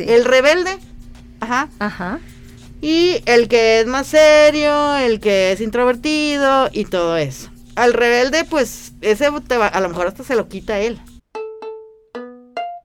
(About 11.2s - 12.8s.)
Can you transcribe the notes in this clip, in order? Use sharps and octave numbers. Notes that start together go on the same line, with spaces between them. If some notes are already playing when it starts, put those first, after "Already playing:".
A4
A4
B3
F5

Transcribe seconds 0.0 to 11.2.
El rebelde, ajá. Ajá y el que es más serio, el que es introvertido y todo eso. Al rebelde, pues, ese a lo mejor hasta se lo quita él.